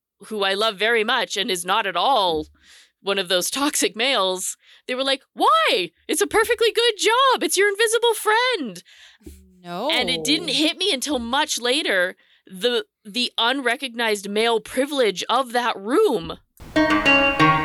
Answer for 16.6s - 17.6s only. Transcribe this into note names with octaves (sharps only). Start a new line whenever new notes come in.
D#4
G#2
C#4
D#3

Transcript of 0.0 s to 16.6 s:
who I love very much and is not at all one of those toxic males, they were like, "Why? It's a perfectly good job. It's your invisible friend." No. and it didn't hit me until much later the the unrecognized male privilege of that room